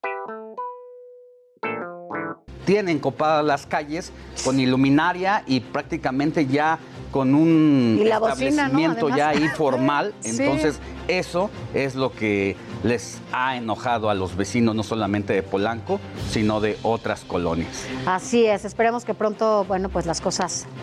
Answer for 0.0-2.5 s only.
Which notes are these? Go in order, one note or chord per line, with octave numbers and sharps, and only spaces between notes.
G4 B4 E5
A3
B4
A1 A#2 A3 D4 A4
F3
G#2 D3 E3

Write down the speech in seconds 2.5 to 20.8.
tienen copadas las calles con iluminaria y prácticamente ya con un establecimiento ya ahí formal. Sí. Entonces, eso es lo que les ha enojado a los vecinos, no solamente de Polanco, sino de otras colonias. Así es, esperemos que pronto, bueno, pues las cosas